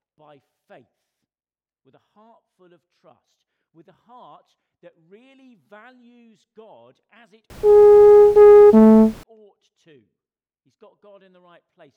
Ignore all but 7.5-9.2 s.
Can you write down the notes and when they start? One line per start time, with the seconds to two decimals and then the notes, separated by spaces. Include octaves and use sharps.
7.65 G#4
8.36 G#4
8.73 A3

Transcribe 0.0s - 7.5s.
by faith, with a heart full of trust, with a heart that really values God as it